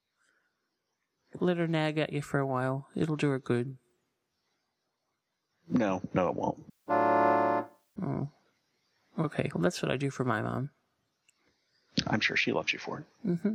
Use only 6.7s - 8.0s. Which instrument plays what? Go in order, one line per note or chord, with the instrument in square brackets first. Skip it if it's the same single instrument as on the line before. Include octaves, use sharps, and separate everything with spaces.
[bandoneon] A2 F#3 D4 F4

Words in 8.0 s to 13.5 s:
Oh. Okay, well, that's what I do for my mom. I'm sure she loves you for it. Mm-hmm.